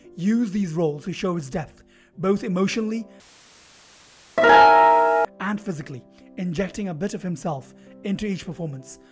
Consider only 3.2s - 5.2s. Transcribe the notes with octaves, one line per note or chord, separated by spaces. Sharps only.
E5
A#4
G#5